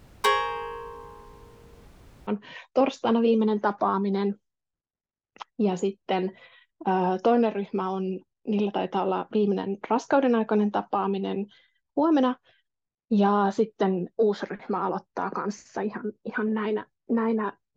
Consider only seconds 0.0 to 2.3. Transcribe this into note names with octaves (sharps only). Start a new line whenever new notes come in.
G#4 A#4 C5 C#6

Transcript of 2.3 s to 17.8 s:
on torstaina viimeinen tapaaminen. Ja sitten toinen ryhmä on, niillä taitaa olla viimeinen raskauden aikainen tapaaminen huomenna ja sitten uusi ryhmä aloittaa kanssa ihan, ihan näinä, näinä,